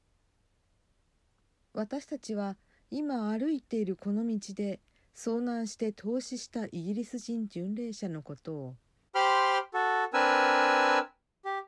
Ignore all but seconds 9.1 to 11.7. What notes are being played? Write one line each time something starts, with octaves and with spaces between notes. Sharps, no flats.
G4 C5 G5 B5 C6 F6
F#4 A4
C4 D4 A#4 B4 G#5 E6
G4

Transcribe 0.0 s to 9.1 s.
私たちは今歩いているこの道で遭難して投資したイギリス人巡礼者のことを